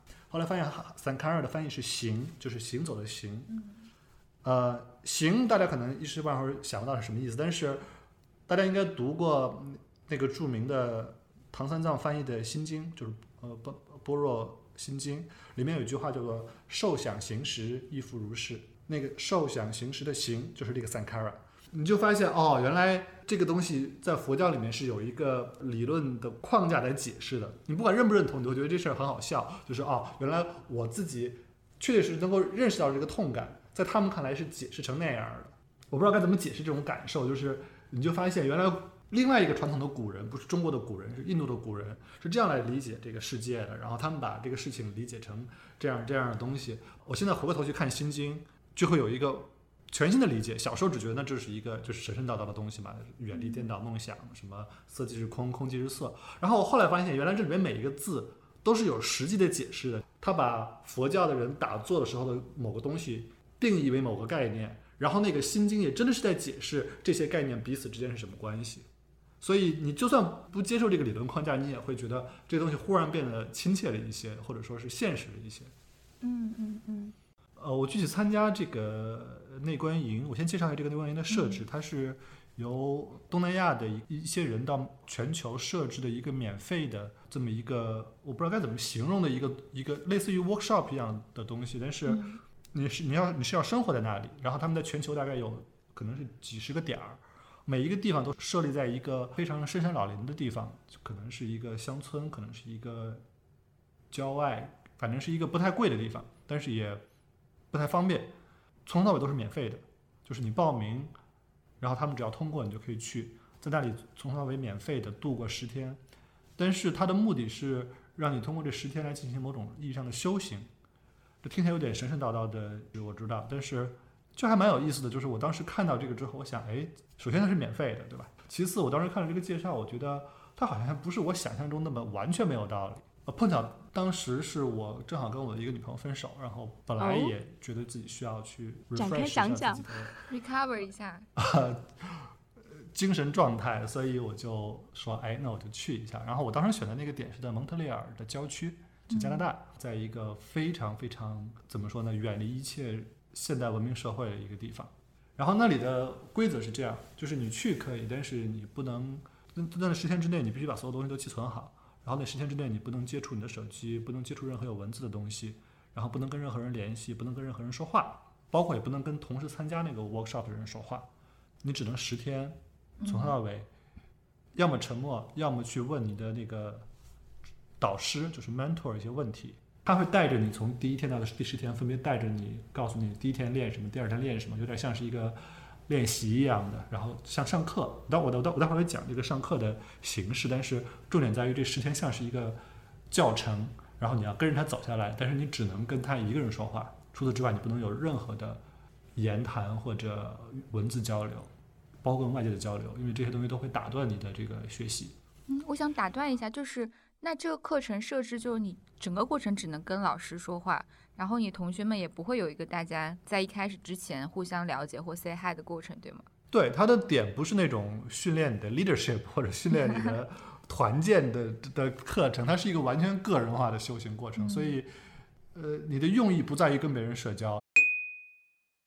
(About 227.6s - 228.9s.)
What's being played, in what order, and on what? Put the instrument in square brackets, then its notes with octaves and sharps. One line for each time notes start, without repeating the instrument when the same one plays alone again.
[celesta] D#7